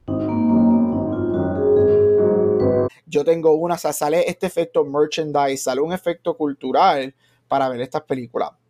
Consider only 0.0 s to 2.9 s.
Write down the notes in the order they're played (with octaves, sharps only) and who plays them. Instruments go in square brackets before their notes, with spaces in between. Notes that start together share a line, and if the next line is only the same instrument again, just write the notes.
[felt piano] G#1 [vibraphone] D#4
[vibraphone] A#3
[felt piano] F#2 D#3 [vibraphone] A#3
[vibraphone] B3
[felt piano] G#1 [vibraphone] D#4
[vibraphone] F4
[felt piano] F#2 D#3 [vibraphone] F#4
[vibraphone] G#4
[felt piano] G#1 [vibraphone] G#4
[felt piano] G#2 F#3
[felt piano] G#1 [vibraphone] B4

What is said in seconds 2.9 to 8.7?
Yo tengo una, o sea, sale este efecto merchandise, sale un efecto cultural para ver estas películas.